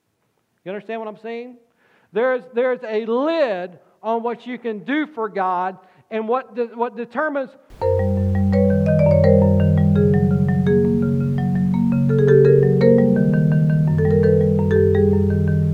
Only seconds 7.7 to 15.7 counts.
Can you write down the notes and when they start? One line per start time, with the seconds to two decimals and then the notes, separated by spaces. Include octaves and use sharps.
7.82 F#2 A#4 C5
7.99 G3
8.18 F#2
8.35 G3
8.53 G3 B4 C#5
8.70 D#3
8.86 D#3 D#5
8.99 D5
9.06 F#2 C#5
9.24 G3 A#4 C5
9.43 F#2
9.60 D#3
9.77 G3
9.96 C#3 G#4
10.14 F#3
10.31 C#3
10.49 F#3
10.67 A#3 G#4
10.85 A#3
11.03 C#3
11.21 C#3
11.38 F#3
11.56 F#3
11.74 A#3
11.92 C#3
12.09 C#3 A4
12.19 G#4
12.27 C#3 G4 A4
12.45 C#3 G#4 A#4
12.63 F#3
12.81 A#3 A#4 C5
12.98 G3
13.16 D#3
13.34 D#3
13.51 D#3
13.70 D#3
13.88 F#2
13.98 A4
14.05 G3
14.11 A#4
14.23 D#3 A4 B4
14.41 G3
14.59 F#2
14.71 G4 A4
14.77 F#2
14.95 G3 G#4
15.13 F#2
15.30 D#3
15.48 D#3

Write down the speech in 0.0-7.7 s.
You understand what I'm saying? There's, there's a lid on what you can do for God, and what, de- what determines